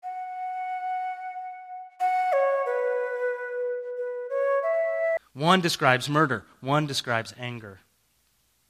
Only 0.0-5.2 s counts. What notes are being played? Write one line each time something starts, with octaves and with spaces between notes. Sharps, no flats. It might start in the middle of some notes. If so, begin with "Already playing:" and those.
F#5
F#5
C#5
B4
B4
C#5
E5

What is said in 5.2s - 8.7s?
One describes murder, one describes anger.